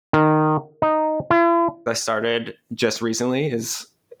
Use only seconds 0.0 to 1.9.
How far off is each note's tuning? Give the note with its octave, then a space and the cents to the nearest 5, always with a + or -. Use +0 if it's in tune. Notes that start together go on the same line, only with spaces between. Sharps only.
D#3 -15
D#4 -5
E4 +45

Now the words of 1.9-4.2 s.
I started just recently is